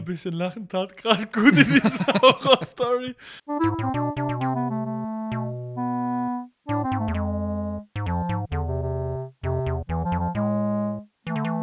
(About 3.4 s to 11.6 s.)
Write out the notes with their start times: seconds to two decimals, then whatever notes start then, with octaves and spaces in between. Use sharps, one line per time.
3.49 D4
3.60 E4
3.64 G#2
3.71 E4
3.79 A2 C4
3.94 B2 D4
4.17 C3 D4
4.29 B2
4.40 C3 C4
4.56 B3
4.70 A3
4.86 A3
5.32 B2
5.77 B3
6.68 A2 D4
6.84 C4
6.92 G#2
7.00 A3
7.08 E2
7.14 F2 G#3
7.96 G#2
8.06 F2 F3
8.29 G#2
8.52 E2 D3
8.67 C3
8.82 C3
9.43 F2 C3
9.66 E2
9.89 E2 E3
10.05 F3
10.12 F2
10.20 F3
10.35 A2 G#3
11.27 E3 A3
11.36 D3
11.45 E3